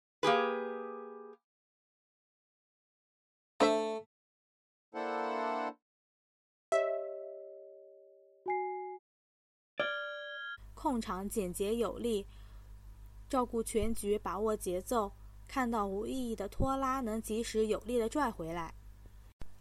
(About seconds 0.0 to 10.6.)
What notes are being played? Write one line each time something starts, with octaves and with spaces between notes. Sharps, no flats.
A#3 G4 G#4 B4
A3 D4 C5 E5
A#3 D4 E4 A4 C5 F#5
G4 C#5 D#5 E5
F#4 G#5 C7
D5 F6 G#6 G7